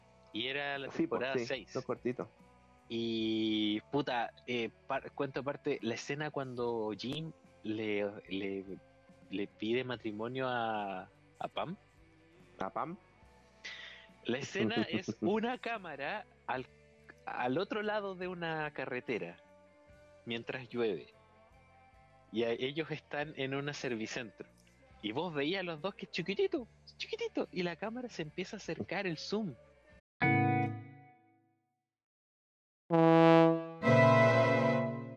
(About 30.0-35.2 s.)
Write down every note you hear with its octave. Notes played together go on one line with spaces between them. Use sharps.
A2 C#3 A#3 B3 F#5
E3
A#2 C#3 B4 C5 E5